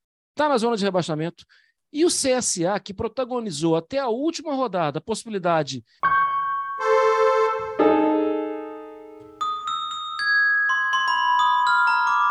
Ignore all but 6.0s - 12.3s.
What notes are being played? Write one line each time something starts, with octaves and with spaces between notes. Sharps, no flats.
C#6 G6
A4 C5
D#4 G#4 A4
D#6
E6
E6
G#6
C6
C6
B5
D#6
F6
A#5
D6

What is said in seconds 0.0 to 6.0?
está na zona de rebaixamento. E o CSA, que protagonizou até a última rodada a possibilidade